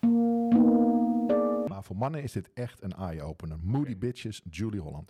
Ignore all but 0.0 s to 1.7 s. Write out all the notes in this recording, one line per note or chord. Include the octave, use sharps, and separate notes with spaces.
A#3
A#3 B3 D#4
G#4 D5